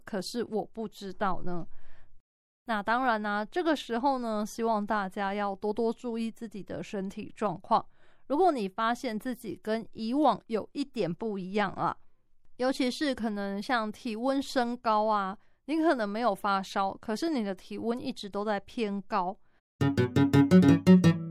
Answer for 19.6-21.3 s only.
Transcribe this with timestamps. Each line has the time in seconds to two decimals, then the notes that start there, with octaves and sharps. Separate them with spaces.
19.81 C#3
19.97 B2
20.16 C#3
20.33 C#3
20.51 F#3
20.62 C#3
20.68 E3
20.87 F#3
21.04 E3